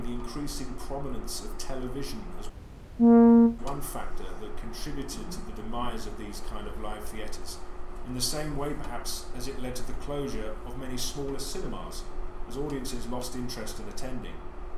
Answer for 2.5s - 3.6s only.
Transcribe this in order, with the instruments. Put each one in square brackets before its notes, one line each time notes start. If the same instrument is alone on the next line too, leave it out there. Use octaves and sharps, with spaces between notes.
[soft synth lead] A#3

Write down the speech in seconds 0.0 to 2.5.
the increasing prominence of television as